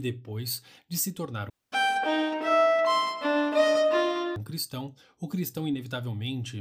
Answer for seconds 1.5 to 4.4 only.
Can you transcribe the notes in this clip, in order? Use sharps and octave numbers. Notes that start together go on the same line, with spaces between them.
G5
D#4
E5
C6
D4
D#5
F4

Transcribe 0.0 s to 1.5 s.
depois de se tornar